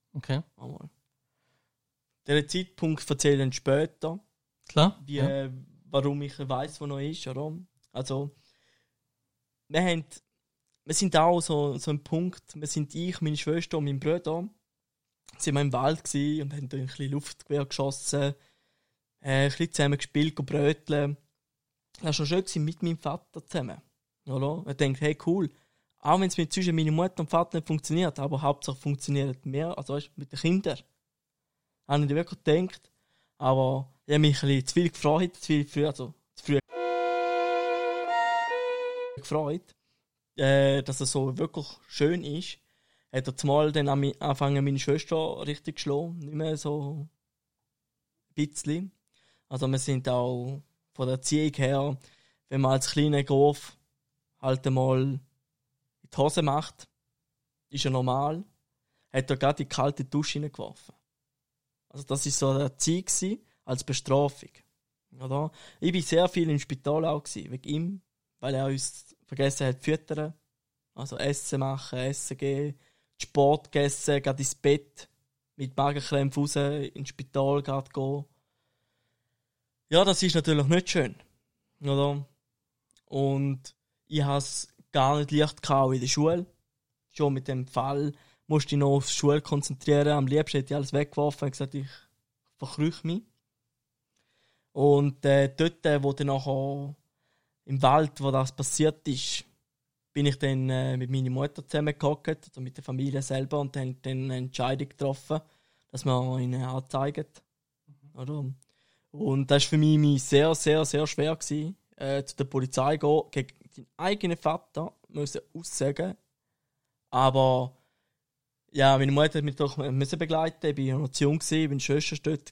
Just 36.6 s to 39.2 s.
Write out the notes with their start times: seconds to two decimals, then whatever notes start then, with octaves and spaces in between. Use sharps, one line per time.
36.72 F4 B4
38.06 F5 A#5
38.50 B4